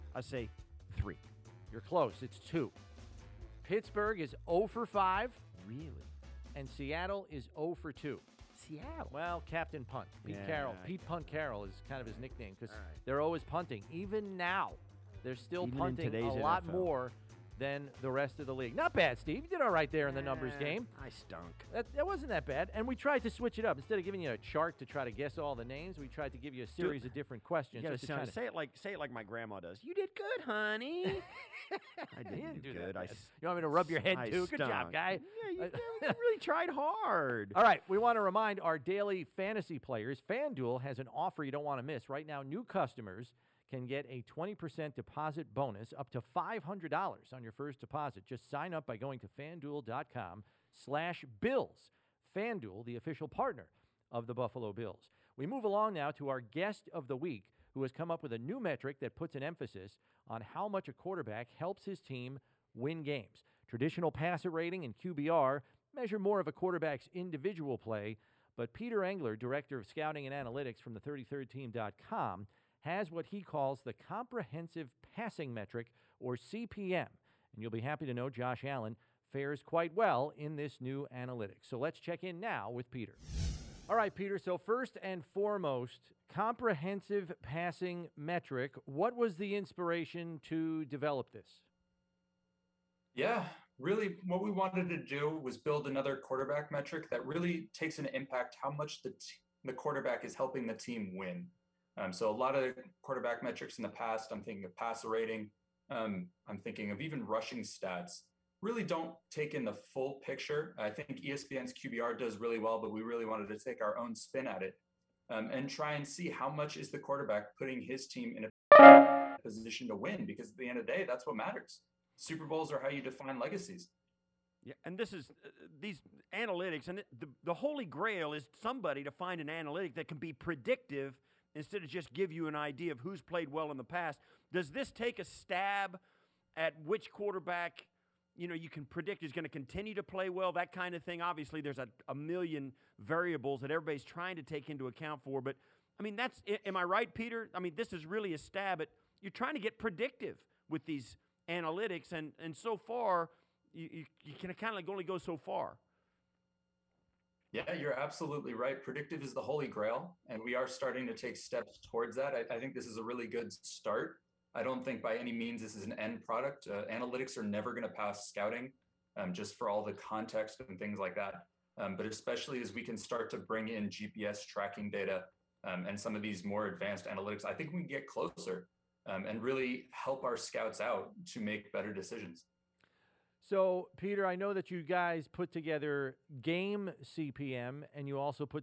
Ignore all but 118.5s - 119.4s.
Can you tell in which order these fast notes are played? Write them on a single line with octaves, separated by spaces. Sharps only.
D5 D#5 C#4 F5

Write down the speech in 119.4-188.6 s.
position to win. Because at the end of the day, that's what matters. Super Bowls are how you define legacies. Yeah, and this is uh, these analytics, and the, the holy grail is somebody to find an analytic that can be predictive instead of just give you an idea of who's played well in the past. Does this take a stab at which quarterback you know you can predict is going to continue to play well? That kind of thing. Obviously, there's a, a million variables that everybody's trying to take into account for, but I mean, that's am I right, Peter? I mean, this is really a stab at you're trying to get predictive with these analytics, and and so far you, you, you can kind of only go so far. Yeah, you're absolutely right. Predictive is the holy grail, and we are starting to take steps towards that. I, I think this is a really good start. I don't think by any means this is an end product. Uh, analytics are never going to pass scouting, um, just for all the context and things like that. Um, but especially as we can start to bring in GPS tracking data um, and some of these more advanced analytics, I think we can get closer um, and really help our scouts out to make better decisions. So, Peter, I know that you guys put together game CPM and you also put